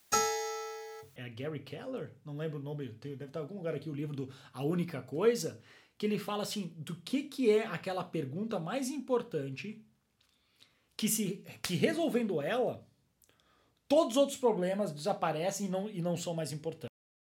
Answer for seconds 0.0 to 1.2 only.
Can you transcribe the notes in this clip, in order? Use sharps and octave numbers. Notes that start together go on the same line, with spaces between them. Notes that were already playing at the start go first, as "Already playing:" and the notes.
A4 E5 G#5 A#5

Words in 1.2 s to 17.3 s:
É Gary Keller? Não lembro o nome, deve estar em algum lugar aqui o livro do A Única Coisa, que ele fala assim: do que, que é aquela pergunta mais importante que, se, que resolvendo ela, todos os outros problemas desaparecem e não, e não são mais importantes,